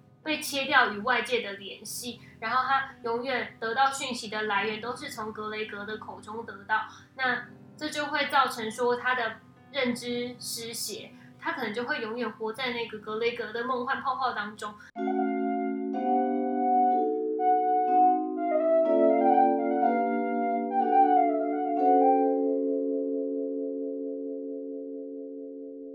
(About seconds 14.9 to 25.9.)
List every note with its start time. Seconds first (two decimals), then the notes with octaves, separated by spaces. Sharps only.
14.95 A3 C#4 F#4 F5
15.07 F#5
15.18 F5
15.93 B3 D4 G4 C5 F5 F#5
16.90 D#4 F#4 A4
17.38 F#5
17.88 C4 D#4 F#4
18.36 F5
18.51 D#5
18.60 E5
18.85 A#3 C#4 F4 A4 D5 E5
18.97 E5
19.10 F5
19.21 G5
19.30 F#5
19.34 G5
19.58 F5
19.70 F#5
19.82 A#3 D4 G4 B4 F5
20.70 G5
20.79 D4 F#4 A4 F#5
20.92 G5
21.03 F#5
21.16 F5
21.29 E5
21.40 F5
21.53 F#5
21.65 F5
21.77 C#4 F#4 A4 C5 E5 F#5
22.01 G5